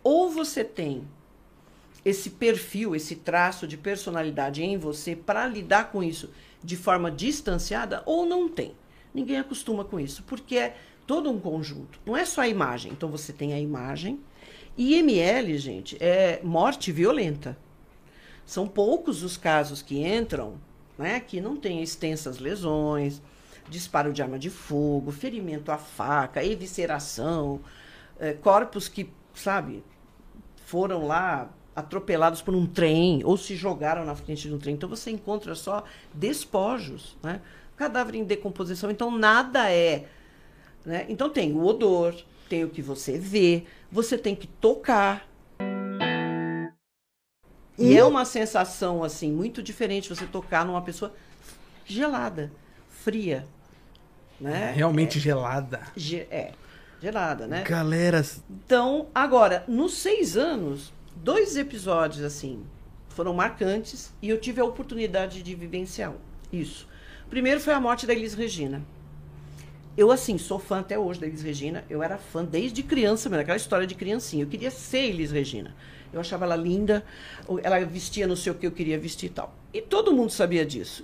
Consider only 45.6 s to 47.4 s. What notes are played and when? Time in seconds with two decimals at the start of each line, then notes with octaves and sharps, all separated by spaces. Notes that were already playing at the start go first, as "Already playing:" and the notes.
Already playing: G3 B3 F#4 B4
46.00 E3 B3 E4 A4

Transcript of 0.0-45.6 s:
Ou você tem esse perfil, esse traço de personalidade em você para lidar com isso de forma distanciada, ou não tem. Ninguém acostuma com isso, porque é todo um conjunto. Não é só a imagem. Então você tem a imagem. E ML, gente, é morte violenta. São poucos os casos que entram, né, que não têm extensas lesões, disparo de arma de fogo, ferimento à faca, evisceração, eh, corpos que, sabe, foram lá atropelados por um trem ou se jogaram na frente de um trem. Então você encontra só despojos, né? Cadáver em decomposição. Então nada é, né? Então tem o odor, tem o que você vê, você tem que tocar.